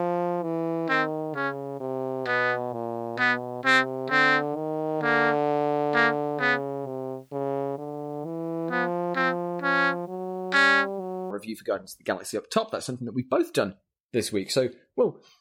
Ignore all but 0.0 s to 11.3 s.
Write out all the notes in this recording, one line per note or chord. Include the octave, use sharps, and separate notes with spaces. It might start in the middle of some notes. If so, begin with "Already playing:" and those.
Already playing: F3
E3
D#3 C4
C#3 C#4
C3
B2 B3
A#2
B2 B3
C3 C4
D3 C4
D#3
D3 A#3
A#3
C#3 B3
C3
C#3
D3
E3
F3 B3
F3 C4
F3 C#4
F#3
G3 C#4
F#3